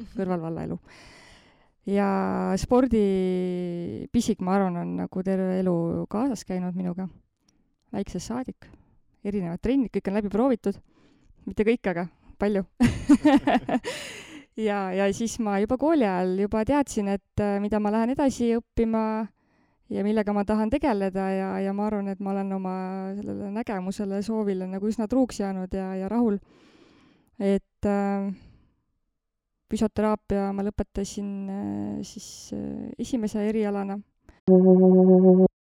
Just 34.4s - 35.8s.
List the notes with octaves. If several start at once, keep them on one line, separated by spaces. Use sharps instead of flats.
F#3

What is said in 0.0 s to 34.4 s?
kõrvalvalla elu. Ja spordipisik, ma arvan, on nagu terve elu kaasas käinud minuga, väiksest saadik. erinevad trennid, kõik on läbi proovitud, mitte kõik, aga palju. Ja, ja siis ma juba kooli ajal juba teadsin, et äh, mida ma lähen edasi õppima ja millega ma tahan tegeleda ja, ja ma arvan, et ma olen oma sellele nägemusele, soovile nagu üsna truuks jäänud ja, ja rahul. et äh, füsioteraapia ma lõpetasin äh, siis äh, esimese erialana